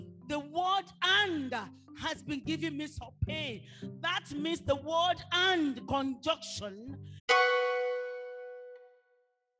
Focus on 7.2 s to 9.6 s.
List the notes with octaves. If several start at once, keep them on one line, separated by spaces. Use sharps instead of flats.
B4 F#5 C#6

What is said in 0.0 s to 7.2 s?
the word and has been giving me some pain. That means the word and conjunction